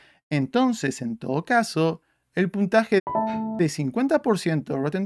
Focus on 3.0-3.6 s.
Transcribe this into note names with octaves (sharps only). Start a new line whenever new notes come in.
B5
A3 E5 A5
A3